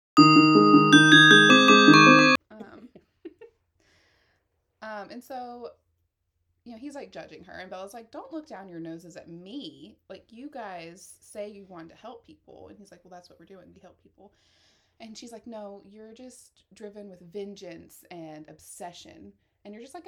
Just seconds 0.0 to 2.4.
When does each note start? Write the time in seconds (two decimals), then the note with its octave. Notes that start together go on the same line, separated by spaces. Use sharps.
0.17 D#3 D#6
0.36 D#3
0.55 G#3
0.73 D#3
0.93 D#3 G6
1.12 D#3 G#6
1.31 G#3 G6
1.49 C4 D6
1.68 G#3 D6
1.88 D#3
1.94 C#6
2.07 C4
2.19 D6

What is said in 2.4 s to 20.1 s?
Um, um, and so you know, he's like judging her, and Bela's like, "Don't look down your noses at me. Like you guys say you wanted to help people," and he's like, "Well, that's what we're doing. We help people." And she's like, "No, you're just driven with vengeance and obsession, and you're just like